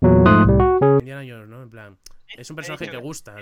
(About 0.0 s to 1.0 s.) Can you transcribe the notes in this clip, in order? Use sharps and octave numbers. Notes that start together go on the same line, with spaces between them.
E2 A#2 F#3
G#2 F3 A3 C6 D#6 F#6
C2 A2 G3
F#4
C#3 C#4 G#4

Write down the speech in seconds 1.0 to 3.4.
Indiana Jones, ¿no? En plan, es un personaje que gusta,